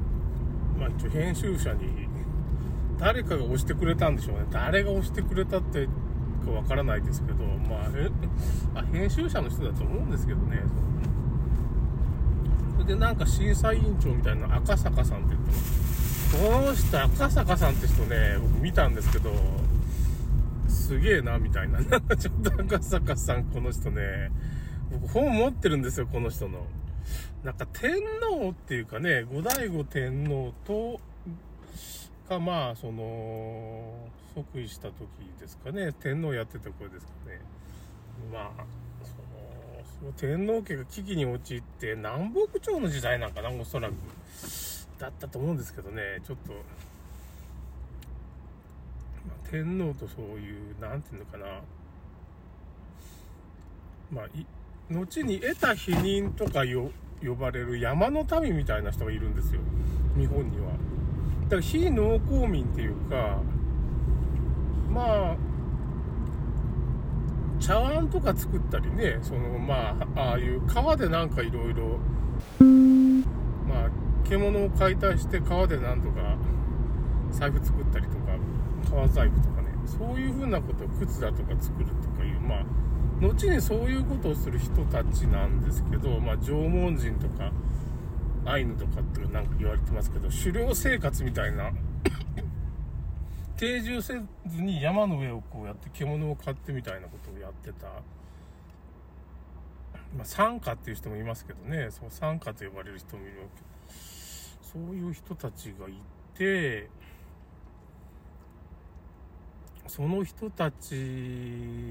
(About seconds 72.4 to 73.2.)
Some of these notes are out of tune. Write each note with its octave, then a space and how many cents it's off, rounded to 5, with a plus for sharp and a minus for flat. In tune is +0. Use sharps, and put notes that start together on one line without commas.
C4 +0